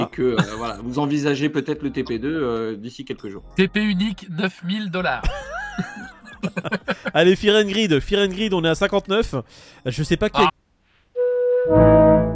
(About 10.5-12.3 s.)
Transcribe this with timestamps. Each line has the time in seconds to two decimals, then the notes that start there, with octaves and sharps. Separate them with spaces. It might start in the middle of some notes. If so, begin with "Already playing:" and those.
11.16 B4
11.69 A1 A2 E3 D#4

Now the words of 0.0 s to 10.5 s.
et que euh, voilà, vous envisagez peut-être le TP2 euh, d'ici quelques jours. TP unique, 9000 dollars. Allez, Fear and Grid, Fear and Grid, on est à 59. Je sais pas qui a Ah.